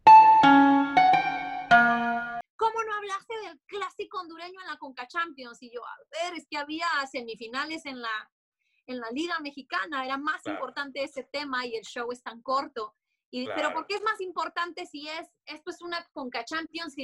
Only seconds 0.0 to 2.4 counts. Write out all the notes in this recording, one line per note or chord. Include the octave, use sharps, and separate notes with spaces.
A5
C#4
F#5
G5
A#3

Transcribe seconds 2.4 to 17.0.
¿Cómo no hablaste del clásico hondureño en la Conca Champions? Y yo, a ver, es que había semifinales en la, en la Liga Mexicana, era más importante ese tema y el show es tan corto. Y, Pero ¿por qué es más importante si es, esto es una Conca Champions y